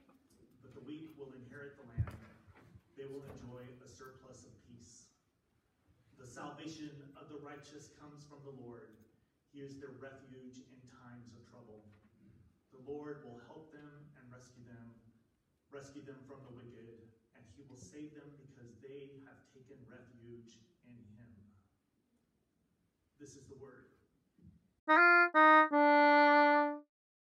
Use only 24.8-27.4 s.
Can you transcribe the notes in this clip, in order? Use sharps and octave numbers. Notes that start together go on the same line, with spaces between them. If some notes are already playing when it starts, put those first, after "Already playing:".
D#4
F4
D#4
D4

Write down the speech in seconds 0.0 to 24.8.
But the weak will inherit the land. They will enjoy a surplus of peace. The salvation of the righteous comes from the Lord. He is their refuge in times of trouble. The Lord will help them and rescue them, rescue them from the wicked, and he will save them because they have taken refuge in him. This is the word,